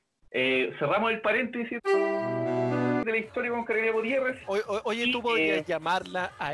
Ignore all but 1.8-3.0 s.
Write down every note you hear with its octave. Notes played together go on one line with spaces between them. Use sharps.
G4
G3 E4
B2
B2
B3 D4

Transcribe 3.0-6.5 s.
de la historia con Carolina Gutiérrez. O- o- Oye, Y, tú podrías eh, llamarla a